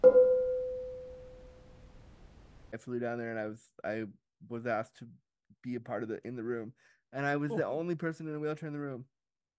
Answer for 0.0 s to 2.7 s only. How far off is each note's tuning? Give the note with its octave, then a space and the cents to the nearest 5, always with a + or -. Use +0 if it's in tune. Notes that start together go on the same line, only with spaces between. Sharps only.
B4 +45